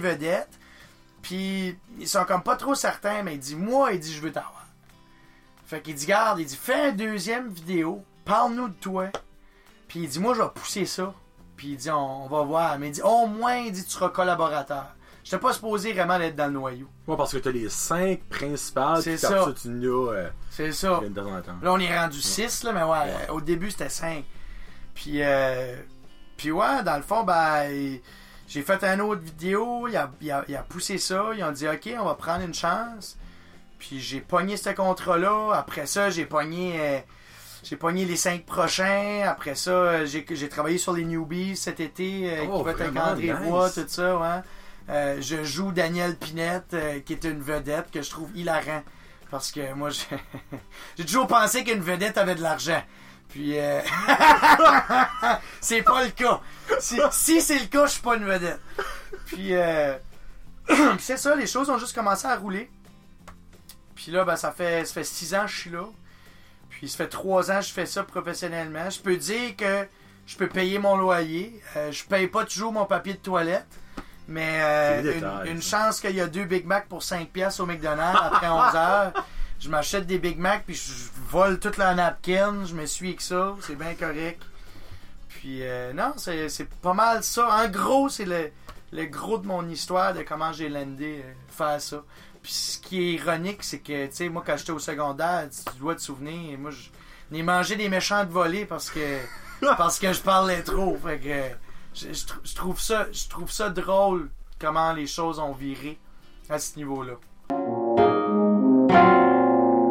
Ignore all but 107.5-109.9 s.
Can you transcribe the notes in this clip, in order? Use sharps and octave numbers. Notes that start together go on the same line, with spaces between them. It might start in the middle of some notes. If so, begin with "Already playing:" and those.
Already playing: F#3 C#4 F4
A#2
A#3 D#4 G#4
G#3
C3
A#2 F#3 C4 F4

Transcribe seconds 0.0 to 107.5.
vedettes. Puis ils sont comme pas trop certains, mais il dit moi, il dit je veux t'avoir. Fait qu'il dit garde, il dit fais une deuxième vidéo, parle-nous de toi. Puis il dit moi je vais pousser ça. Puis il dit on, on va voir, mais il dit au moins il dit tu seras collaborateur. J'étais pas supposé vraiment d'être dans le noyau. Ouais, parce que t'as les cinq principales, C'est ça. ça, euh, C'est ça. Là, on est rendu 6, là, mais ouais, au début, c'était 5. Puis, euh, puis ouais, dans le fond, ben, j'ai fait une autre vidéo, il a, il, a, il a poussé ça, ils ont dit, OK, on va prendre une chance. Puis j'ai pogné ce contrat-là. Après ça, j'ai pogné... euh, j'ai pogné les cinq prochains. Après ça, euh, j'ai travaillé sur les newbies cet été, euh, Oh, qui va être nice. Roy, tout ça, ouais. Euh, je joue Daniel Pinette, euh, qui est une vedette que je trouve hilarant. Parce que moi, j'ai toujours pensé qu'une vedette avait de l'argent. Puis, euh, c'est pas le cas. Si, c'est le cas, je suis pas une vedette. Puis, euh, puis c'est ça, les choses ont juste commencé à rouler. Puis là, ben, ça fait, ça fait six ans que je suis là. Puis ça fait trois ans que je fais ça professionnellement. Je peux dire que je peux payer mon loyer. Euh, je paye pas toujours mon papier de toilette. Mais euh, une, détails, une ça. chance qu'il y a deux Big Mac pour 5 pièces au McDonald's après 11 heures. Je m'achète des Big Mac puis je vole toute la napkin. Je me suis avec ça. C'est bien correct. Puis euh, non, c'est c'est pas mal ça. En gros, c'est le, le gros de mon histoire de comment j'ai landé euh, faire ça. Puis ce qui est ironique, c'est que, tu sais, moi, quand j'étais au secondaire, tu dois te souvenir, moi, je n'ai mangé des méchants de volée parce que, parce que je parlais trop. Fait que, je, je trou- je trouve ça, je trouve ça drôle comment les choses ont viré à ce niveau-là.